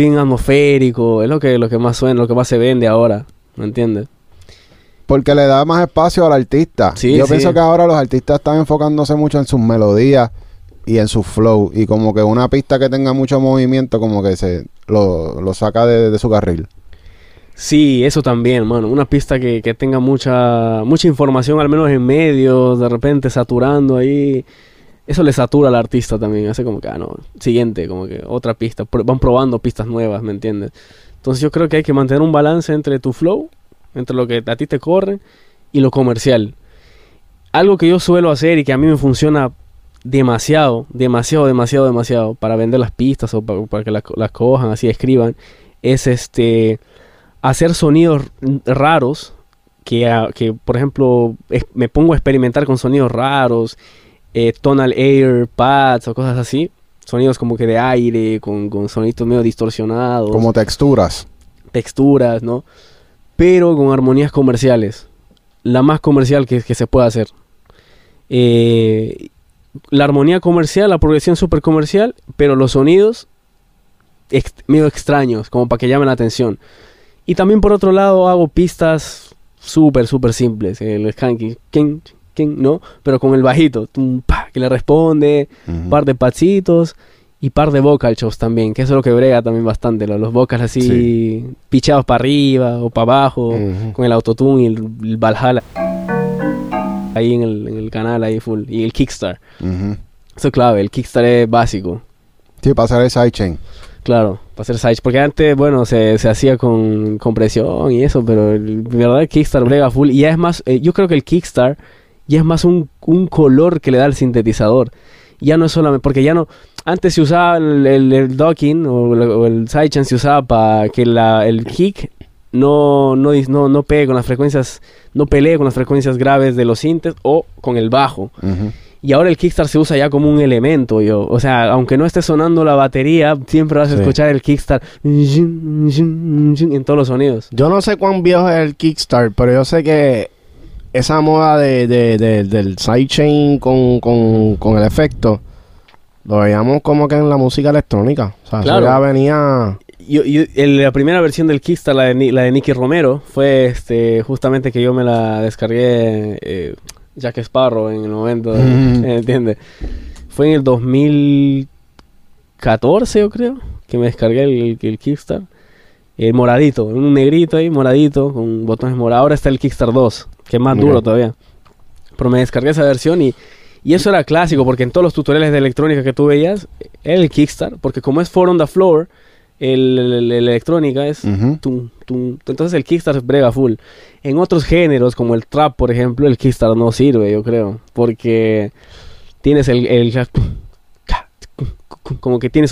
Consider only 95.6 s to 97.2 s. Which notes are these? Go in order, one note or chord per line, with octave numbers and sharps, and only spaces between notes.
F#3 C4 E4 E5 G5
D3 F#3 A3
E3 B3 D4
G3 C4 E4 F#5 A5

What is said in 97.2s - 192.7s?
ahí en el, en el canal ahí full, y el Kickstar. Ujú. Eso es clave, el Kickstar es básico. Sí, hacer el sidechain. Claro, para hacer sides. Porque antes, bueno, se, se hacía con compresión y eso, pero el verdad el Kickstar brega full. Y ya es más, eh, yo creo que el Kickstar ya es más un, un color que le da el sintetizador. Ya no es solamente, porque ya no, antes se usaba el, docking o, el- o se usaba para que la, el kick no, no, no, no pegue con las frecuencias, no pelee con las frecuencias graves de los sintes o con el bajo. Y ahora el Kickstar se usa ya como un elemento, yo. O sea, aunque no esté sonando la batería, siempre vas a Sí. escuchar el Kickstar en todos los sonidos. Yo no sé cuán viejo es el Kickstar, pero yo sé que esa moda de, de- de- del sidechain con, con, con el efecto lo veíamos como que en la música electrónica. O sea, eso ya venía. Yo, yo- el- la primera versión del Kickstar, la de, la de Nicky Romero, fue este justamente que yo me la descargué eh, Jack Sparrow en el momento, Mm. ¿entiendes? Fue en el 2014, yo creo, que me descargué el, el Kickstar. El moradito, un negrito ahí, moradito, con botones morados. Ahora está el Kickstar 2, que es más duro todavía. Pero me descargué esa versión y, y eso era clásico, porque en todos los tutoriales de electrónica que tú veías, era el Kickstar, porque como es Four on the Floor, el, el- el- el electrónica es tum, tum. entonces el Kickstar brega full. En otros géneros, como el trap, por ejemplo, el Kickstar no sirve, yo creo, porque tienes el, el como que tienes